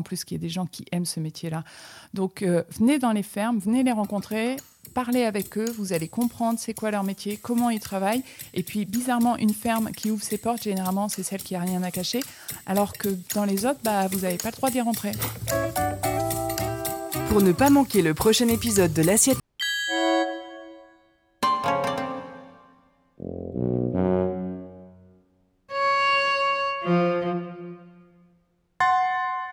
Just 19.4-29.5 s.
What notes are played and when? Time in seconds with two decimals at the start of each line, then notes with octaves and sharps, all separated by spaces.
19.60 G#6 B6 G7
19.90 E4 C#5 F#5
21.43 D5 G5 C6
21.64 C#3 F3 C#4
21.84 C4 D5
21.98 C4
23.18 F1
23.53 B1
23.93 F#2
25.72 C#5
26.84 F3
28.80 F#5 C6 A6